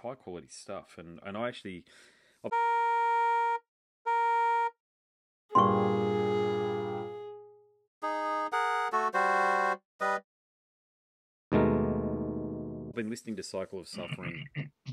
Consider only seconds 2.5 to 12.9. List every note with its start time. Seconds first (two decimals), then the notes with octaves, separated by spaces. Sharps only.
2.52 A#4
4.06 A#4
5.55 G2 A#2 G3 G#4 C6 C#6
8.03 D#4 G#4
8.52 G#4 A#4 F#5
8.92 A3 F#4 A4
9.14 G3 F#4 C5
10.01 G3 B4 D#5
11.52 D#2 B2 G#3 A3 A#4